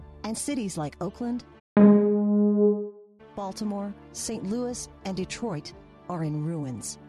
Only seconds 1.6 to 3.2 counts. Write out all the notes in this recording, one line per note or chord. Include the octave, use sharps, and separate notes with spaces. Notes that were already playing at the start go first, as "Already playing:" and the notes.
G#3